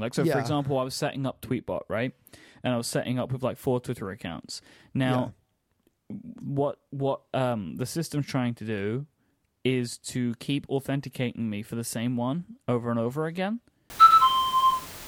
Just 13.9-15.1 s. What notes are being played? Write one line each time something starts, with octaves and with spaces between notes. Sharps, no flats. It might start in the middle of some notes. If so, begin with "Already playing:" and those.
E6
E6
C6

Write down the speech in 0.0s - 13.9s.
Like, so for example, I was setting up Tweetbot, right? And I was setting up with like four Twitter accounts. Now, what what um the system's trying to do is to keep authenticating me for the same one over and over again.